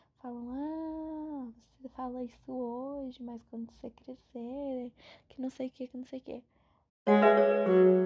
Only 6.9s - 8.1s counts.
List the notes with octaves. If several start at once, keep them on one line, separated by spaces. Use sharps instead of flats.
G#3 C#5 F#5
B4 E5
G#4 C#5
B4
F#3 G#4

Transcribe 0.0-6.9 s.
falam, ah, você fala isso hoje, mas quando você crescer, que não sei o que, que não sei o que.